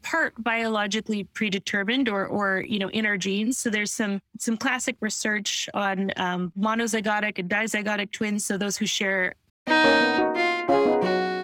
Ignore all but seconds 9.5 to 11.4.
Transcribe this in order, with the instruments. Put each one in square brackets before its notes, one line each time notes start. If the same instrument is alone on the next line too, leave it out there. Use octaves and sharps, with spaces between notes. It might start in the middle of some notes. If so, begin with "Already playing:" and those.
[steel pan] B3 [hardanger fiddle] D#4
[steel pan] A#3 C#4
B3
D#4 F#4
[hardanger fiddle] F4
[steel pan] C#4 F4 [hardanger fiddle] G#4
[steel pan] B3 D#4
[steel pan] F#3 [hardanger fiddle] F#4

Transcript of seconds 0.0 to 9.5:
part biologically predetermined or, or you know, in our genes. So there's some some classic research on um, monozygotic and dizygotic twins. So those who share